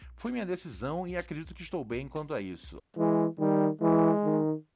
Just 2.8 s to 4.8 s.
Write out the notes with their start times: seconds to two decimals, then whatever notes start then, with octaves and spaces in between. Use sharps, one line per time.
2.97 E3 G#3
3.40 D#3 G3
3.81 E3 G#3
4.24 D#3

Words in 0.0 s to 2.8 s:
Foi minha decisão e acredito que estou bem quanto a isso.